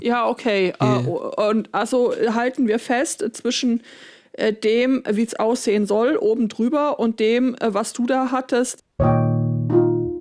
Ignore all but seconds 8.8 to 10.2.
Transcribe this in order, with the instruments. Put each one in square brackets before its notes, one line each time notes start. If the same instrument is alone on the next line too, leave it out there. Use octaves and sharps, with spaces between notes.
[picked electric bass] D#2 A#2 [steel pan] C#5 D#5 G5
[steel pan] D#4 F4